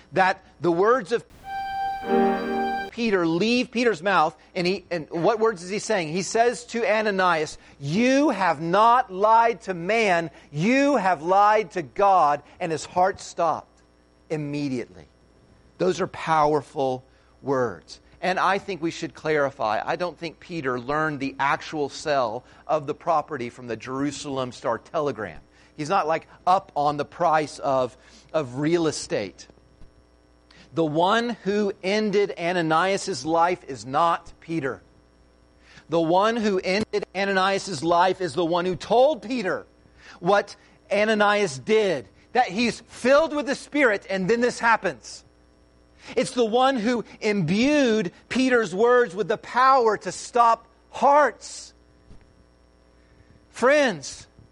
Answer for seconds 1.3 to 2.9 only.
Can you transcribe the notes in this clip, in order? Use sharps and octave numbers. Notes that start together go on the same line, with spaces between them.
G5
D#3 G3 A#3 C#4 G5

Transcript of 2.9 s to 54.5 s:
Peter leave Peter's mouth, and he and what words is he saying? He says to Ananias, "You have not lied to man; you have lied to God." And his heart stopped immediately. Those are powerful words. And I think we should clarify. I don't think Peter learned the actual sale of the property from the Jerusalem Star Telegram. He's not like up on the price of, of real estate. The one who ended Ananias' life is not Peter. The one who ended Ananias' life is the one who told Peter what Ananias did, that he's filled with the Spirit, and then this happens. It's the one who imbued Peter's words with the power to stop hearts. Friends,